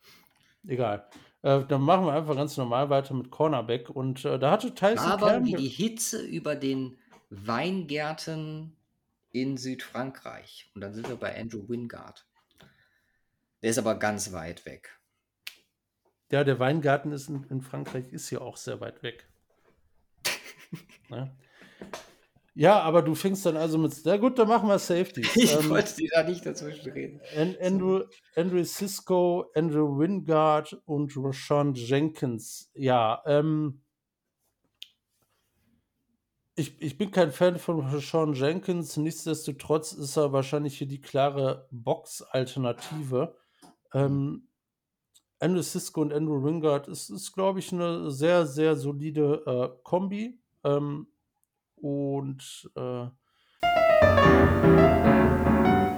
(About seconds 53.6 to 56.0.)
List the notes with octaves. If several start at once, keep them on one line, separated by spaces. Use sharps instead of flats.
F5
E5
D#5
F#1 D5
C#5
E2 C#3 E3 G3 D5
F#1
E2 C#3 E3 G3
E5
E1 F5
D#2 C#3 F#3 A3
E1
D#2 C#3 F#3 A3
G2 F#5